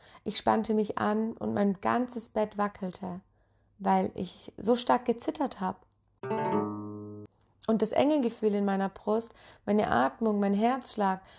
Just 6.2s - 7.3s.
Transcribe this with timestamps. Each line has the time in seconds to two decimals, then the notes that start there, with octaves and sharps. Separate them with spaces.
6.23 C3
6.30 A3
6.38 D3
6.45 F#3
6.52 G#2